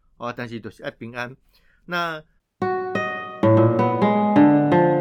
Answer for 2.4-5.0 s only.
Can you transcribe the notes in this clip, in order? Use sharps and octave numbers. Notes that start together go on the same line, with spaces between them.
F#4
D#5
A2
A#2
B3
G#3
D3
F3